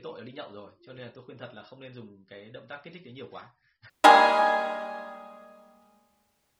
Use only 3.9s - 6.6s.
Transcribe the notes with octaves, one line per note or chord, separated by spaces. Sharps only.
G3 G#3 A#3 G#4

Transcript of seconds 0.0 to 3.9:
tội là đi nhậu rồi. Cho nên là tôi khuyên thật là không nên dùng cái động tác kích thích đấy nhiều quá.